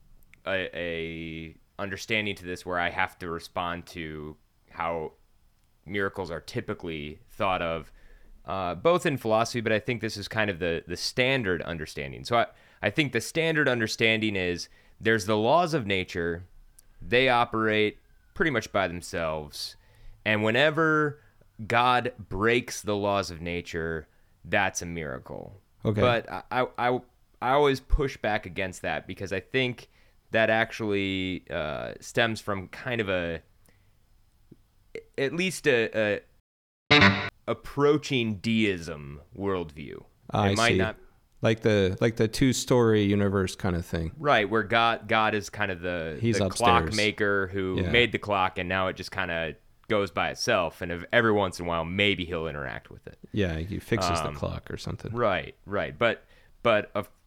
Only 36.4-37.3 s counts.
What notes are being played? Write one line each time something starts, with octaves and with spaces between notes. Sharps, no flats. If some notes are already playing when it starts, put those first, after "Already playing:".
D3
G2